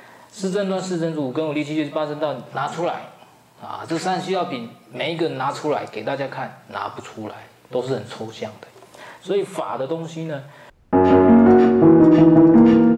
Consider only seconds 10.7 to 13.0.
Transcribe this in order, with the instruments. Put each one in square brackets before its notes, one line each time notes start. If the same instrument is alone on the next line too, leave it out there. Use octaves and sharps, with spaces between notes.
[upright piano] F#2
F#2
A#3
F#4
F#4
E3
D#4
E3
E3
A#3
A#3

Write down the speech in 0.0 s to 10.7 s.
四正断、四正住、五根五力、七八正道拿出来啊！这三十七道品每一个拿出来给大家看，拿不出来，都是很抽象的。所以法的东西呢，